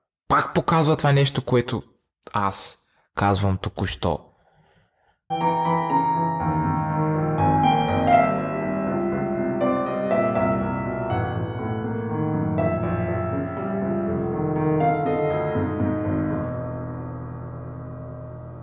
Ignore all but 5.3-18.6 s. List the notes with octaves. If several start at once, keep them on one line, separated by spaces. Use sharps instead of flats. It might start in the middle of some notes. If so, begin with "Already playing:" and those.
Already playing: E3 G5
E3 A#5
E3 B5
C#3 A#5
E3
D#2
G#2
D#3
A#1
G#1 G#5
A#3 G5
G#1 D#5
F5
G3 E5
G3
G3
C#2
C#2
C3
C4 D5
G3 D#5
A#2 E5
C2 E5
C2
B2
A1 F#5
A1
A2
A#3
D#3
F#2
A#1 E5
A#1
A#1
C#3
G3
C#2
F1
D#3
D#3
D3 F5
D3 D#5
D2 D#5
G#2
G#2
G#1
E1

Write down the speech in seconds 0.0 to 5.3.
Пак показва това нещо, което аз казвам току-що.